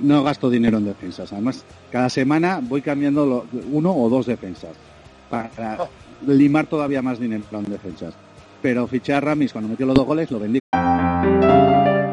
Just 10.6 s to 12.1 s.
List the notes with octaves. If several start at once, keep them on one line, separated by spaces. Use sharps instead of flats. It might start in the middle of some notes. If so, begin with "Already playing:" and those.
F2 G5
F2
G3
E5
C#3 F5
F5
G3
D5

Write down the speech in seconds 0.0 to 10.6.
no gasto dinero en defensas. Además, cada semana voy cambiando lo- uno o dos defensas para limar todavía más dinero en defensas. Pero fiché a Ramis cuando metió los dos goles, lo vendí